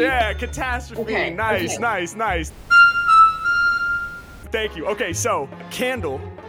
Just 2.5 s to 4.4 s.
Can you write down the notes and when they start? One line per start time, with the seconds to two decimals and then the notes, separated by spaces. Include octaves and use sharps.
2.71 F6
3.07 E6
3.44 F6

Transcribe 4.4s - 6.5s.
Thank you. Okay, so candle,